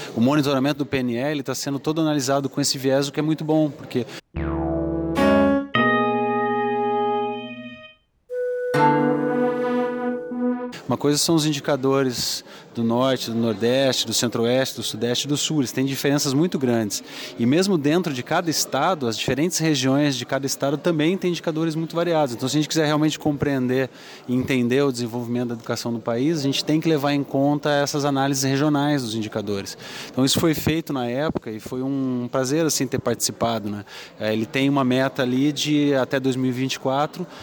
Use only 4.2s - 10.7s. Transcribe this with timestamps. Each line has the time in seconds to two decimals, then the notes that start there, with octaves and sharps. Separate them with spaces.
4.36 D2 E3
5.17 F#2 G#3 C#4
5.75 B2 A#3 B3 G#4 D#5
8.29 B4
8.74 D3 E3 A#3 B3
10.31 B3